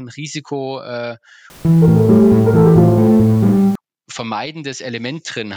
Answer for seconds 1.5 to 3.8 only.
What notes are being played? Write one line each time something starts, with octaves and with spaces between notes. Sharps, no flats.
E3
A#4
A2
A4
G3 A3 G4
A2
A#4
E3 A4
G4
A2 F3 F4
A3
A2
G3